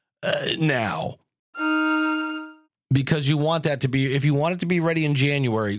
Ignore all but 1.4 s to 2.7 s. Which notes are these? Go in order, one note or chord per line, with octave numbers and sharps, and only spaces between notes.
D#4 F6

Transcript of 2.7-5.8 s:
because you want that to be, if you want it to be ready in January,